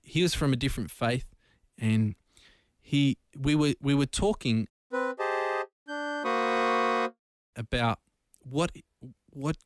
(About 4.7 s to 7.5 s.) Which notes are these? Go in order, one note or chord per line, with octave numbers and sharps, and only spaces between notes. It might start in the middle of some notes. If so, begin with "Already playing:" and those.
C4 B4
G4 G#4 C5 D#5 A5
D4 G6
A#3 F#4 C5 B5 C#6 D#6